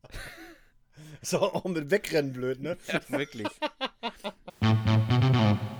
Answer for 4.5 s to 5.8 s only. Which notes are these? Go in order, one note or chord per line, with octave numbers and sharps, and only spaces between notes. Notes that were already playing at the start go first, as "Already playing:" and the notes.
A2
A2
B2
C3
B2
A2
G#2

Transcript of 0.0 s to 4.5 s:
Ist auch mit Wegrennen blöd, ne? Ja, wirklich.